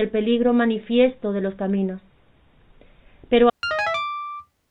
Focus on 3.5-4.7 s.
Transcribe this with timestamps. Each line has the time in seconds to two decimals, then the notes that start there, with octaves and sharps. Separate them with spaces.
3.63 F6
3.71 D#5
3.79 G#5
3.86 E5
3.94 D6